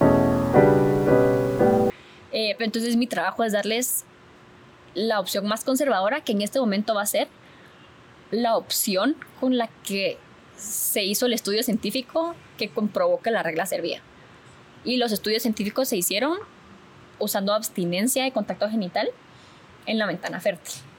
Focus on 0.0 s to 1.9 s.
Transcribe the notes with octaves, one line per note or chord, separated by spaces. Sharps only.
E2 B2 A3 C#4
C#3 G3 D4 F#4 B4
B2 G3 C#4 G4 B4
A2 G3 B3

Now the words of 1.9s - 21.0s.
Eh, pero entonces mi trabajo es darles la opción más conservadora que en este momento va a ser la opción con la que se hizo el estudio científico que comprobó que la regla servía. Y los estudios científicos se hicieron usando abstinencia de contacto genital en la ventana fértil.